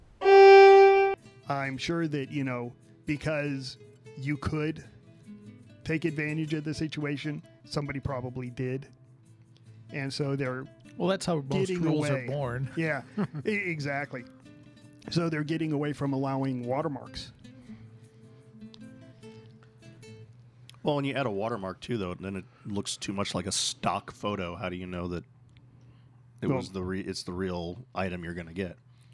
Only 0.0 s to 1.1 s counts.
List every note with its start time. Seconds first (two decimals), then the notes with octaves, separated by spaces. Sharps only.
0.23 G4